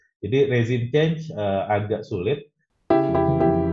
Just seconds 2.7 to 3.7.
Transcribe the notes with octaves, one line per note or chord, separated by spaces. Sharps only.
C#3 E4 G4
F2
E4 G4
E3
E4 G4
F2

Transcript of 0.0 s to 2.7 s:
Jadi rezim change uh, agak sulit,